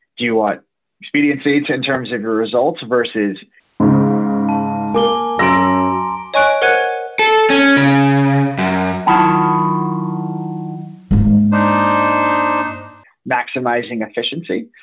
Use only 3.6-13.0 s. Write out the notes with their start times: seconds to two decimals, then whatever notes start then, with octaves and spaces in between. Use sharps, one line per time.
3.80 G#2 C#3
4.49 A5
4.94 A#3 G#5 D6 G7
5.39 F#2 A#5 C6 E6 A#6 D7
6.34 C#5 D#5 G#5 C#6 F#6 D7
6.62 A#4 C5 F#5 F#6 G#6 D#7
7.19 A4
7.50 C#4
7.77 C#3
8.58 F#2
9.06 D#3 F#3 E4 F4 F#5 A5
11.11 G#2 A#3
11.52 D4 D#4 C5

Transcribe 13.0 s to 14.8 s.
maximizing efficiency.